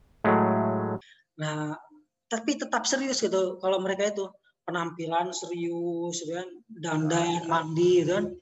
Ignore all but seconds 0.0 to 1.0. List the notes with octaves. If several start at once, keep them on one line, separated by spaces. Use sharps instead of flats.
A2 F#3 G#3 A3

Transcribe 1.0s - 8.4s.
Nah tapi tetap serius gitu kalau mereka itu penampilan serius, gitu kan, dandan, mandi, gitu kan.